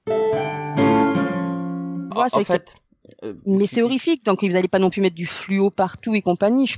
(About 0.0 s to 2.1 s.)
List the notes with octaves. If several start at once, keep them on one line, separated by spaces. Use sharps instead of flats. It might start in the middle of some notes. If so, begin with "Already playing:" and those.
A4 E5
D3 G5
A2 C#4 F4 A4
F3 C#4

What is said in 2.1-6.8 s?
voit, c'est en fait, euh, Mais c'est horrifique, donc vous n'allez pas non plus mettre du fluo partout et compagnie. Je